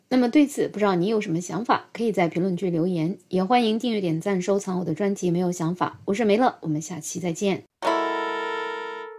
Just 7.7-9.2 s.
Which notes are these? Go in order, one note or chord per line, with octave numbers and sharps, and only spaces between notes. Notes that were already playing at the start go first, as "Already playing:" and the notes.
F#3 G#3 E4 A4 A#4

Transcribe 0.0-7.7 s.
那么对此，不知道你有什么想法？可以在评论区留言，也欢迎订阅、点赞、收藏我的专辑。没有想法，我是梅乐，我们下期再见。